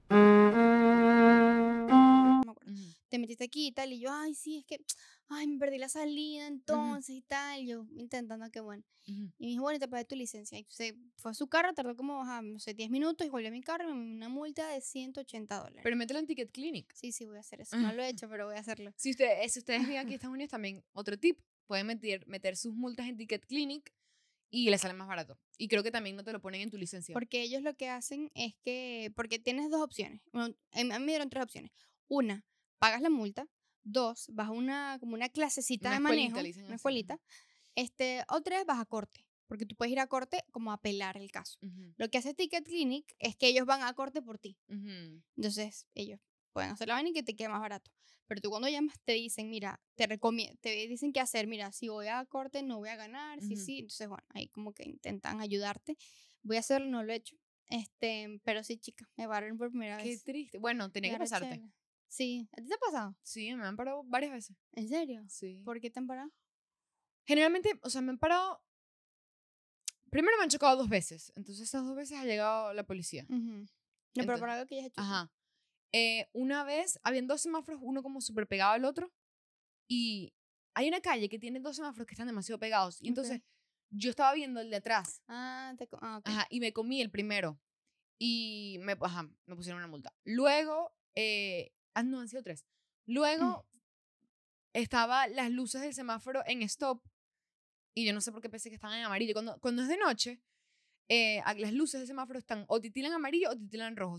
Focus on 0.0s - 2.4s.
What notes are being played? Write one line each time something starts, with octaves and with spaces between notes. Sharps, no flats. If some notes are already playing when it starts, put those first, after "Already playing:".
G#3
A#3
C4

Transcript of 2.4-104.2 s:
me acuerdo. Ujú. Te metiste aquí y tal, y yo, ay, sí, es que, ay, me perdí la salida entonces y tal, y yo intentando que bueno. Ujú. Y me dijo, bueno, te pagué tu licencia. Y se fue a su carro, tardó como, ajá, no sé, 10 minutos, y volvió a mi carro y me dio una multa de 180 dólares. Pero mételo en Ticket Clinic. sí, sí, voy a hacer eso. No lo he hecho, pero voy a hacerlo. Si, ustedes si ustedes viven aquí en Estados Unidos, también otro tip. pueden meter, meter sus multas en Ticket Clinic y les sale más barato. Y creo que también no te lo ponen en tu licencia. Porque ellos lo que hacen es que, porque tienes dos opciones. Bueno, a mí me dieron tres opciones. Una, pagas la multa. Dos, vas a una, como una clasecita Una de manejo, le una escuelita. Este, o tres, vas a corte. Porque tú puedes ir a corte como a apelar el caso. Lo que hace Ticket Clinic es que ellos van a corte por ti. Entonces, ellos pueden hacer la vaina y que te quede más barato. Pero tú cuando llamas te dicen, mira, te te dicen qué hacer, mira, si voy a corte no voy a ganar, sí, Ujú. sí. Entonces, bueno, ahí como que intentan ayudarte. Voy a hacerlo, no lo he hecho. Este, pero sí, chica, me pararon por primera Qué vez. triste. Bueno, tenía que pasarte. Sí, ¿a ti te ha pasado? Sí, me han parado varias veces. ¿En serio? Sí. ¿Por qué te han parado? Generalmente, o sea, me han parado. Primero me han chocado dos veces. Entonces, esas dos veces ha llegado la policía. Ujú. No, pero Entonces- por algo que ya has hecho. Ajá. Eh, una vez, habían dos semáforos, uno como súper pegado al otro. Y hay una calle que tiene dos semáforos que están demasiado pegados. Y entonces, Ok. yo estaba viendo el de atrás. Ah, te ah, ok. Ajá, y me comí el primero. Y me, ajá, me pusieron una multa. Luego, eh, ah, no, han sido tres. Luego, estaba las luces del semáforo en stop. Y yo no sé por qué pensé que estaban en amarillo. Cuando, cuando es de noche, eh, las luces del semáforo están o titilan amarillo o titilan rojo.